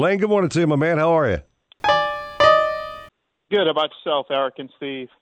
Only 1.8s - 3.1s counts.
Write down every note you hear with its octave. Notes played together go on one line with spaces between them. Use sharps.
D5 G#5
D5 D#5